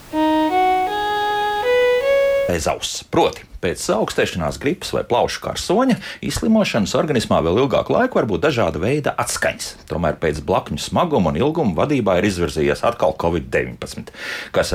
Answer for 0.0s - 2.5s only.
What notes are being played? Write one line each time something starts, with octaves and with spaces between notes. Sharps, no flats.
D#4
F#4
G#4
B4
C#5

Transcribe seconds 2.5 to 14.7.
aiz auss. Proti, Pēc augstēšanās, gripas vai plaušu karsoņa izslimošanas organismā vēl ilgāku laiku var būt dažāda veida atskaņas. Tomēr pēc blakņu smaguma un ilguma vadībā ir izvirzījies atkal Covid-19, kas